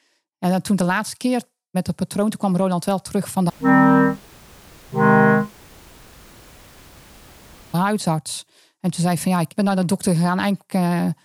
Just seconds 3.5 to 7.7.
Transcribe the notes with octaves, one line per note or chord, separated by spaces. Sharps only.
D#3 G3 C4
C3 D#3 G#3 C4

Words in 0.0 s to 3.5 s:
En toen de laatste keer met het patroon, toen kwam Roland wel terug van de